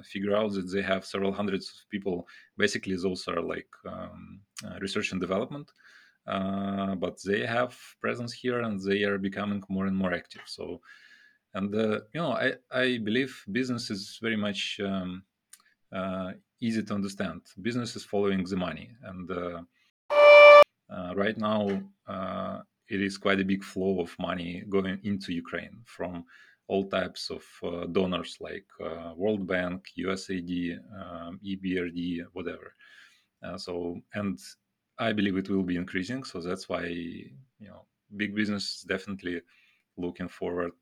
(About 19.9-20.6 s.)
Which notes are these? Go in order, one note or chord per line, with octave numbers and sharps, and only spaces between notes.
D5